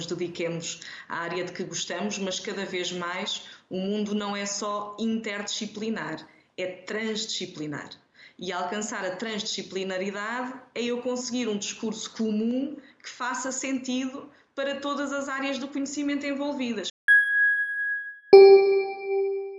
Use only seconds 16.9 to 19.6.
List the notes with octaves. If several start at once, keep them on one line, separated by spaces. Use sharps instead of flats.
G#6
G4